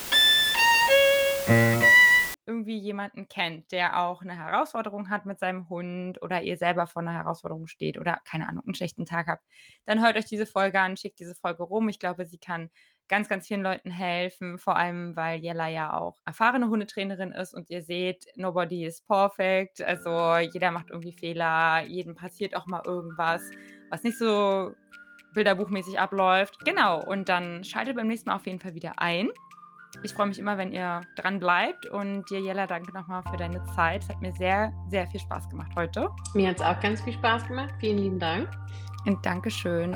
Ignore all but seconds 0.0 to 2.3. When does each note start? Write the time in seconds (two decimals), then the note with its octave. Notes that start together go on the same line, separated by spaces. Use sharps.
0.11 A6
0.55 A#5
0.89 C#5
1.46 A#2
1.81 B5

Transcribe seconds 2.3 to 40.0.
irgendwie jemanden kennt, der auch 'ne Herausforderung hat mit seinem Hund oder ihr selber vor 'ner Herausforderung steht oder, keine Ahnung, 'n schlechten Tag habt, dann hört euch diese Folge an, schickt diese Folge rum. Ich glaube, sie kann ganz, ganz vielen Leuten helfen, vor allem, weil Jella ja auch erfahrene Hundetrainerin ist und ihr seht, nobody is perfect. Also, jeder macht irgendwie Fehler, jedem passiert auch mal irgendwas, was nicht so bilderbuchmäßig abläuft. Genau, und dann schaltet beim nächsten Mal auf jeden Fall wieder ein ich freue mich immer, wenn ihr dran bleibt. Und dir, Jella, danke nochmal für deine Zeit. Es hat mir sehr, sehr viel Spaß gemacht heute. Mir hat es auch ganz viel Spaß gemacht. Vielen lieben Dank. Und Dankeschön.